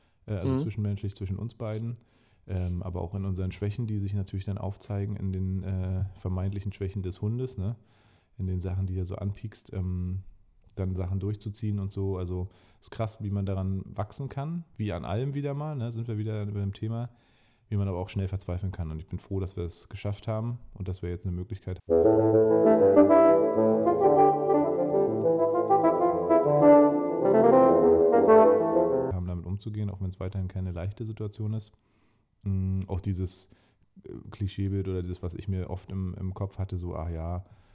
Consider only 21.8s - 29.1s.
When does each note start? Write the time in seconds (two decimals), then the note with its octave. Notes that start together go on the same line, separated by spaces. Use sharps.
21.89 E2
22.03 A2
22.18 A2
22.34 A2
22.49 E3
22.64 G2 A3
22.80 G2
22.94 G2 D4
23.09 G2 E4
23.25 E3
23.40 A2
23.56 A2
23.71 E3
23.85 E2 F4
24.01 D3 G4
24.17 D3 G4
24.31 D3
24.47 F2 G4
24.54 D4
24.62 F2 E4
24.77 D3 F3
24.93 F2 G3
25.07 A2
25.23 E3
25.38 E3 E4
25.53 A2 F4
25.69 E3 G4
25.83 F2 E4
25.99 E3 F4
26.14 F2
26.30 E2 E4
26.45 D3
26.60 E2 D4
26.75 D3
26.91 F2
27.06 E3
27.21 C3 G3
27.33 F2 A3
27.43 A#3
27.51 E3 C4
27.67 E2
27.81 E2
27.98 E2
28.12 G2 A#3
28.27 G2 A3
28.43 E3
28.58 E3
28.73 E2 F3
28.89 C3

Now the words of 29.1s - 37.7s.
haben, damit umzugehen, auch wenn es weiterhin keine leichte Situation ist. Mhm, auch dieses äh, Klischeebild oder das, was ich mir oft im, im Kopf hatte, so, ah ja,